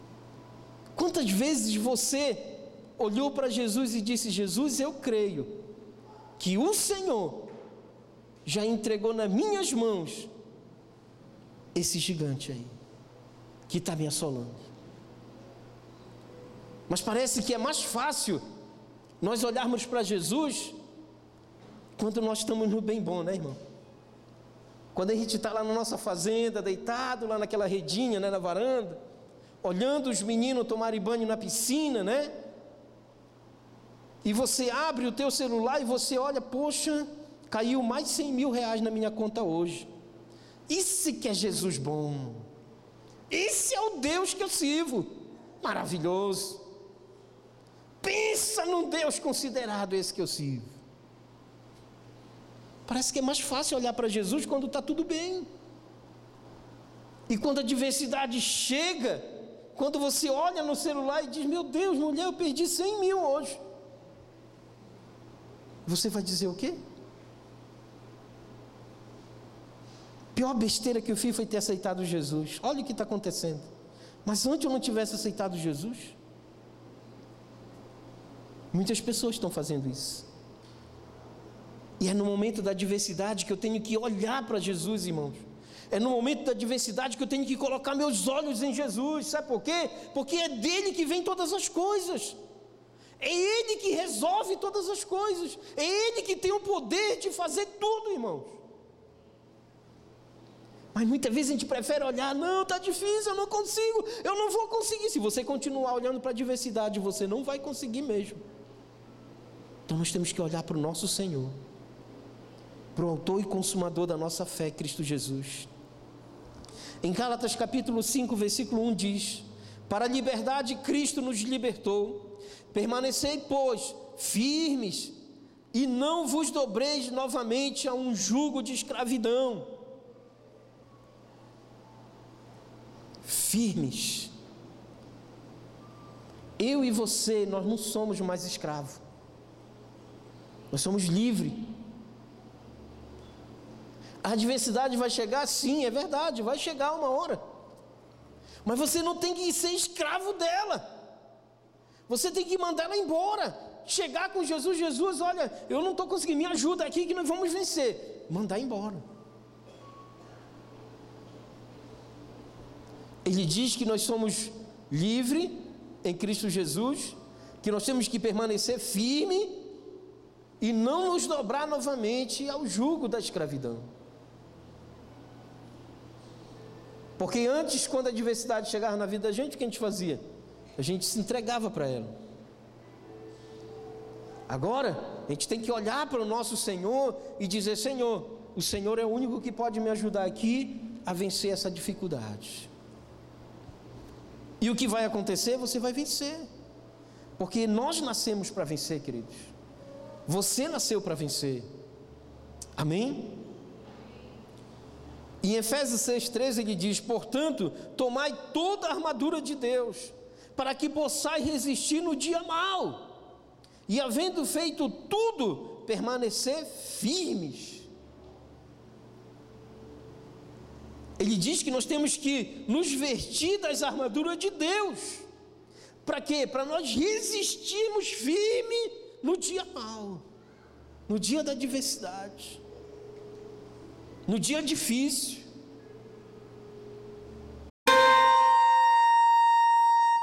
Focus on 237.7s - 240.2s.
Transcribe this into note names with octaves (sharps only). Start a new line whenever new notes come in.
C5 A#5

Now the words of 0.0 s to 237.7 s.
Quantas vezes você olhou para Jesus e disse: Jesus, eu creio que o Senhor já entregou nas minhas mãos esse gigante aí, que está me assolando. Mas parece que é mais fácil nós olharmos para Jesus quando nós estamos no bem bom, né, irmão? Quando a gente está lá na nossa fazenda, deitado lá naquela redinha, né, na varanda, olhando os meninos tomarem banho na piscina, né? E você abre o teu celular e você olha, poxa, caiu mais de 100 mil reais na minha conta hoje. Isso que é Jesus bom. Esse é o Deus que eu sirvo. Maravilhoso. Pensa num Deus considerado esse que eu sirvo. Parece que é mais fácil olhar para Jesus quando está tudo bem. E quando a diversidade chega, quando você olha no celular e diz: Meu Deus, mulher, eu perdi 100 mil hoje. Você vai dizer o quê? Pior besteira que eu fiz foi ter aceitado Jesus. Olha o que está acontecendo. Mas antes eu não tivesse aceitado Jesus, Muitas pessoas estão fazendo isso. E é no momento da adversidade que eu tenho que olhar para Jesus, irmãos. É no momento da adversidade que eu tenho que colocar meus olhos em Jesus. Sabe por quê? Porque é dele que vem todas as coisas. É ele que resolve todas as coisas. É ele que tem o poder de fazer tudo, irmãos. Mas muitas vezes a gente prefere olhar, não, está difícil, eu não consigo, eu não vou conseguir. Se você continuar olhando para a diversidade, você não vai conseguir mesmo. Então nós temos que olhar para o nosso Senhor, para o autor e consumador da nossa fé, Cristo Jesus. Em Gálatas capítulo 5, versículo 1 diz: Para a liberdade Cristo nos libertou. Permanecei, pois, firmes e não vos dobreis novamente a um jugo de escravidão. Firmes. Eu e você, nós não somos mais escravos. Nós somos livres. A adversidade vai chegar? Sim, é verdade, vai chegar uma hora. Mas você não tem que ser escravo dela. Você tem que mandar ela embora. Chegar com Jesus, Jesus, olha, eu não estou conseguindo, me ajuda aqui que nós vamos vencer. Mandar embora. Ele diz que nós somos livres em Cristo Jesus, que nós temos que permanecer firme e não nos dobrar novamente ao jugo da escravidão. Porque antes, quando a adversidade chegava na vida da gente, o que a gente fazia? A gente se entregava para ela. Agora, a gente tem que olhar para o nosso Senhor e dizer: Senhor, o Senhor é o único que pode me ajudar aqui a vencer essa dificuldade. E o que vai acontecer? Você vai vencer. Porque nós nascemos para vencer, queridos. Você nasceu para vencer. Amém? Em Efésios 6,13 ele diz: Portanto, tomai toda a armadura de Deus, para que possais resistir no dia mal, e havendo feito tudo, permanecer firmes. Ele diz que nós temos que nos vestir das armaduras de Deus. Para quê? Para nós resistirmos firme no dia mal, no dia da adversidade no dia difícil.